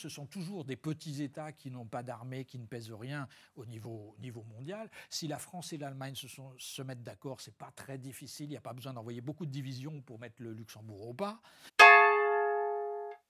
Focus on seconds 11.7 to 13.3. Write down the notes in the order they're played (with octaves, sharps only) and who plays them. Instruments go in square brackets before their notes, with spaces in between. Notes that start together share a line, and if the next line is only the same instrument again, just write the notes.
[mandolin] G#4 F5 A5 C#6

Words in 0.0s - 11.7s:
Ce sont toujours des petits États qui n'ont pas d'armée, qui ne pèsent rien au niveau, au niveau mondial. Si la France et l'Allemagne se, se mettent d'accord, c'est pas très difficile. Il n'y a pas besoin d'envoyer beaucoup de divisions pour mettre le Luxembourg au pas.